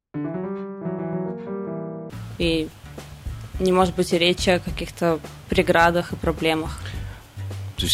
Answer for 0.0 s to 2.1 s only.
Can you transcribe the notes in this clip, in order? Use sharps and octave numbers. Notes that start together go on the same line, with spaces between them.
D3
E3
F#3
G3
E3
F#3
E3
F#3
A#3
G3
E3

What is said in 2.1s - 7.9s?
И не может быть и речи о каких-то преградах и проблемах. То есть,